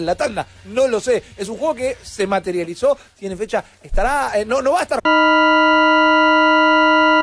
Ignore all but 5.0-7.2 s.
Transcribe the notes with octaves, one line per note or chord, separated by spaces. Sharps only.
D#4 B5 F6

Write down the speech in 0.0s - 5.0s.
la tanda? No lo sé. Es un juego que se materializó, tiene fecha, estará, eh, no, no va a estar